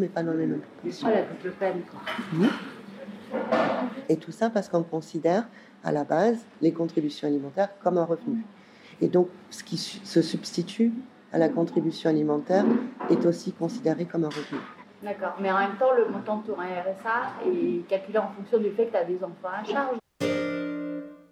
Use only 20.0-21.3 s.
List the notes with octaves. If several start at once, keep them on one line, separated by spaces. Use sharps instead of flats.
F3 D4 A#4 C5 D5 D#5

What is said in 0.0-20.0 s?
mais pas dans les mêmes proportions. Ah, la double peine. Et tout ça parce qu'on considère à la base les contributions alimentaires comme un revenu. Et donc, ce qui se substitue à la contribution alimentaire est aussi considéré comme un revenu. D'accord, mais en même temps, le montant de ton RSA est calculé en fonction du fait que tu as des enfants à charge,